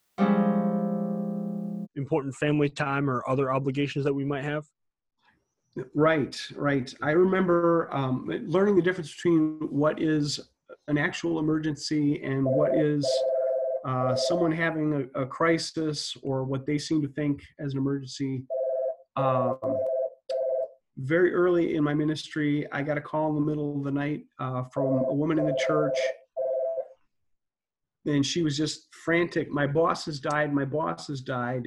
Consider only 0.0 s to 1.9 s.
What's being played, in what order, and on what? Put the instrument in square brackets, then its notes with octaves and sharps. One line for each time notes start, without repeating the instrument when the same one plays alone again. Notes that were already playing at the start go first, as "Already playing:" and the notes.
[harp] F3 G3 G#3 C#4 E4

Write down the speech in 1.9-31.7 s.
important family time or other obligations that we might have? Right, right. I remember um, learning the difference between what is an actual emergency and what is uh, someone having a, a, crisis or what they seem to think as an emergency. Um, very early in my ministry, I got a call in the middle of the night uh, from a woman in the church. And she was just frantic. My boss has died. My boss has died.